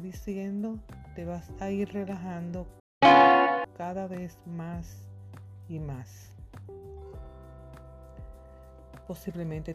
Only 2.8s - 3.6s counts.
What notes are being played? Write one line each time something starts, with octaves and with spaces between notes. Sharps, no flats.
B3 C#4 F4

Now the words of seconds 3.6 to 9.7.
cada vez más y más. Posiblemente